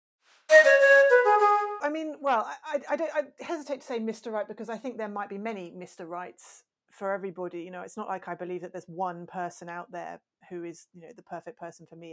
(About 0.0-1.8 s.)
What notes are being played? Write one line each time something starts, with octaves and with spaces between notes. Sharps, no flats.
D#5
C#5
C#5
B4
G#4
G#4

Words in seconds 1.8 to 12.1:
I mean, well, I, I, don't, I hesitate to say Mr. Right because I think there might be many Mr. Rights for everybody. You know, it's not like I believe that there's one person out there who is, you know, the perfect person for me.